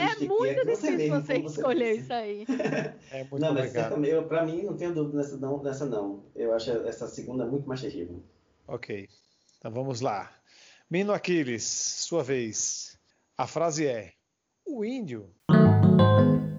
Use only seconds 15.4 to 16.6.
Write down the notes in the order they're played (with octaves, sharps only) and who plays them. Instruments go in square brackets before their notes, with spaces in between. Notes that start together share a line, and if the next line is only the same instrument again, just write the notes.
[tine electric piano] D#3 F#3 A3
G#2
D#3 F#3 A3
G#2 C5
D#3 G#3 B3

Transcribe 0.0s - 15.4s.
é muito que difícil você como escolher isso aí. É muito não, mas obrigado. certamente, eu, pra mim, não tenho dúvida nessa não, nessa não. Eu acho essa segunda muito mais terrível. Ok, então vamos lá. Mino Aquiles, sua vez. A frase é: O índio